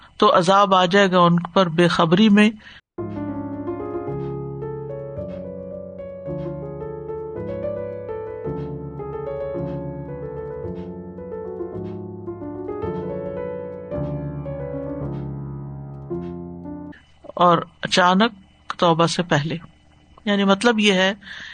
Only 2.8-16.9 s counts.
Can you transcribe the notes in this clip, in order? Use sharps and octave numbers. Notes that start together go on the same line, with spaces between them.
G#2 F3 F4
D4
C#4
D4
D4
F4
G#4
F4
C#2 C#3 F3 G#4
A4
C#5
F#2 F3 D5
C#5
B4
C#5
D5
C#5
D2 D3 F3 C#5
F4
G#4
A4
A4
G#2 F3 B4
C#5
D5
B4
A4
B4
D2 C#3 F3 A4
G#4
A4
C#5
C#5
D2 C#3 F3
B4
A4
A4
B4
F#2 F3 A4
B4
A4
F#4
F4
G#2 F3 F#4
F4
D4
F#4
G#4
F#2 D3 F3 A4
B4
C#5
C#5
B4
D2 C#3 F3 D5
C#5
B4
C#4
D4
C#2 C#3 F3
F2 F3 F4
D4